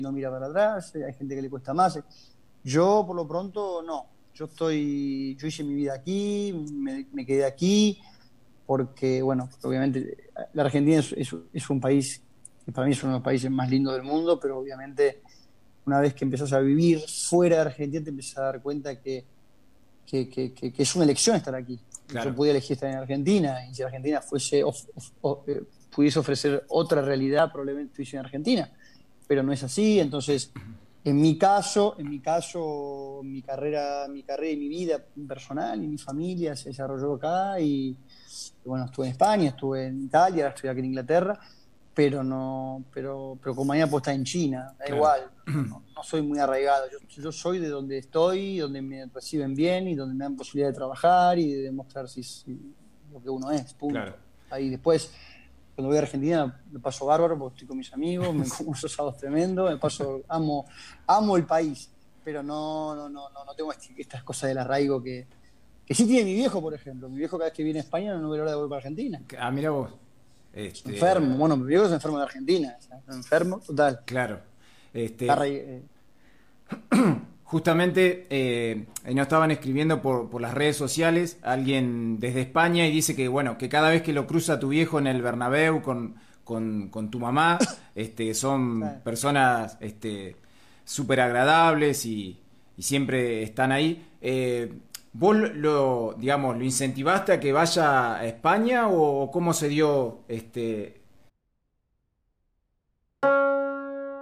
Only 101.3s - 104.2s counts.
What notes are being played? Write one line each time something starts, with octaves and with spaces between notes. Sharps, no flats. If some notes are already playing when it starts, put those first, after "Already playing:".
C#4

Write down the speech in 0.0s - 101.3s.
no mira para atrás, hay gente que le cuesta más. Yo por lo pronto no, yo estoy, yo hice mi vida aquí, me, quedé aquí, porque bueno, obviamente la Argentina es, un país que para mí es uno de los países más lindos del mundo, pero obviamente una vez que empezás a vivir fuera de Argentina te empiezas a dar cuenta que, que, es una elección estar aquí. Yo pude elegir estar en Argentina y si Argentina fuese eh, pudiese ofrecer otra realidad, probablemente estuviese en Argentina, pero no es así, entonces en mi caso, en mi caso, mi carrera, mi carrera y mi vida personal y mi familia se desarrolló acá y bueno, estuve en España, estuve en Italia, ahora estoy aquí en Inglaterra, pero no, pero, pero como mañana puedo estar en China, da igual, no, soy muy arraigado, yo, soy de donde estoy, donde me reciben bien y donde me dan posibilidad de trabajar y de demostrar si, lo que uno es, punto. Ahí después cuando voy a Argentina me paso bárbaro porque estoy con mis amigos, me como unos asados tremendos, me paso, amo, amo el país, pero no, no, no, no, tengo estas cosas del arraigo que, que sí tiene mi viejo, por ejemplo. Mi viejo cada vez que viene a España no ve la hora de volver a Argentina. Ah, mira vos. Este... Enfermo, bueno, mi viejo es enfermo de Argentina, enfermo, total. Claro. Este... Eh. Justamente eh, nos estaban escribiendo por, las redes sociales alguien desde España y dice que bueno que cada vez que lo cruza tu viejo en el Bernabéu con, con, tu mamá este, son personas este, súper agradables y, siempre están ahí. Eh, ¿Vos lo, digamos, lo incentivaste a que vaya a España o cómo se dio este,